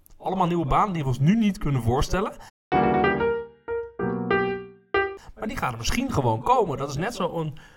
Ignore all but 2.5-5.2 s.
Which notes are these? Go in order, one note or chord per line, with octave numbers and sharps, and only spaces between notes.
D2 C#3 E3 G3 A#3 F#4
F#4
F#4
G4
A#4
A#4
B2 F#3 A#3 G4
G4
G4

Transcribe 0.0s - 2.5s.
Allemaal nieuwe banen die we ons nu niet kunnen voorstellen,